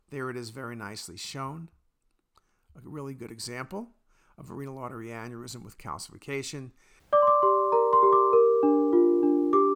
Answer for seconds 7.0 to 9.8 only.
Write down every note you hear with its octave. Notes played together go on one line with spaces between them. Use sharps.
D5 D6
C6
D6
G4 C6
A#4 A#5
C6
G4
D6
A#4
D4
F4
D4
G4 D6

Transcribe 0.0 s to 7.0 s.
There it is, very nicely shown a really good example of a renal artery aneurysm with calcification.